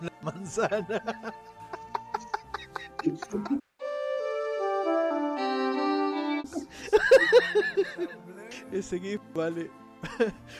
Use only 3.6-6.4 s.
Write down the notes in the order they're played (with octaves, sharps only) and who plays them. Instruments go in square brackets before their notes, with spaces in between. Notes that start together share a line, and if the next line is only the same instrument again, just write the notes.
[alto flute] C5 [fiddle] D5
[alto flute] A4
G4
E4
D4
[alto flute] C4 [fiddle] G4
[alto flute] D4 [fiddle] G4
[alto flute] D4 [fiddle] E4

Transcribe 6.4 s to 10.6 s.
Ese GIF vale